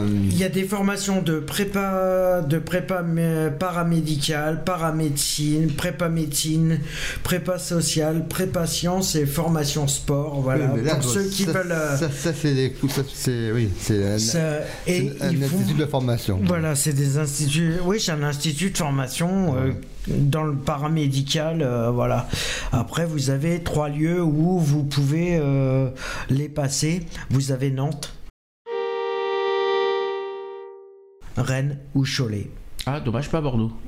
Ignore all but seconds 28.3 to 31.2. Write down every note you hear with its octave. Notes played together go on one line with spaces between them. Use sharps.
G4 A#4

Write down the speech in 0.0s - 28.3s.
Il y a des formations de prépa, de prépa mé- paramédicale, paramédecine, prépa médecine, prépa sociale, prépa sciences et formation sport. Voilà. pour ceux qui ça, veulent. euh, Ça, ça, c'est des coups. c'est oui, c'est un, et institut de formation. Voilà, c'est des instituts. Oui, c'est un institut de formation euh, dans le paramédical. euh, voilà. Après, vous avez trois lieux où vous pouvez euh, les passer. Vous avez Nantes,